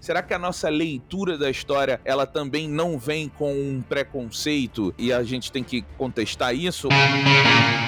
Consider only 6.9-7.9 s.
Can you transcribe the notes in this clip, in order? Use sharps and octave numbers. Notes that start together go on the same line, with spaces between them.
C#3
C#3
A#2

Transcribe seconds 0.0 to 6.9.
Será que a nossa leitura da história ela também não vem com um preconceito e a gente tem que contestar isso?